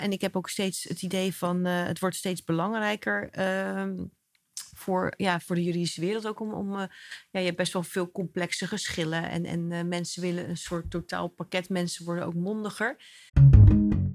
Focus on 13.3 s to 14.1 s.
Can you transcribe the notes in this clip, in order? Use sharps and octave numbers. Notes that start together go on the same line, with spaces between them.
C#3
G1 G#2
G#3 D#4
F#1